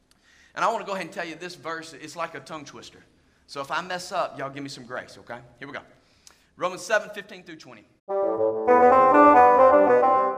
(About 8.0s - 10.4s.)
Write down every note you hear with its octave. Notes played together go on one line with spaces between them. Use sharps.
G3
A2
A2
A2
E2 B3
E2 B3
C4
E2
E2 D4
E2
B3
G3
E2 C4
G3 D4
B2 B3
E2 C4
G3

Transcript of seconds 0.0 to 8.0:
And I want to go ahead and tell you this verse, it's like a tongue twister. So if I mess up, y'all give me some grace, okay? Here we go. Romans 7 15 through 20.